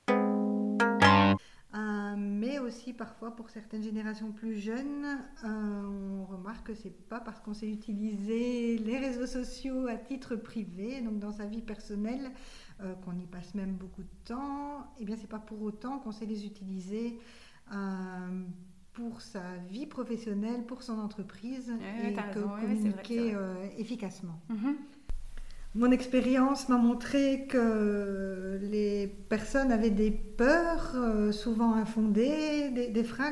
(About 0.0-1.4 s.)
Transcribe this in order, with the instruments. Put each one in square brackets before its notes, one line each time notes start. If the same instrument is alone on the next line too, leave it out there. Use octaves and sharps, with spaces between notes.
[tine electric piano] G#3 C4 [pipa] B3
[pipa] A#3
[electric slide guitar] G2 [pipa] C#4 C6 [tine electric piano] A#5